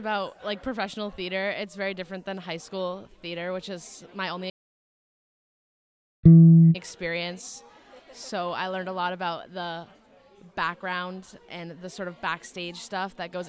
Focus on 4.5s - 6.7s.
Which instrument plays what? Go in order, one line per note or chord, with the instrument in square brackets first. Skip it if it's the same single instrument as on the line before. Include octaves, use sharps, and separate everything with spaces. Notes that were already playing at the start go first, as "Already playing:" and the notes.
[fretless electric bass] E3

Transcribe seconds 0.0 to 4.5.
about like professional theater. It's very different than high school theater, which is my only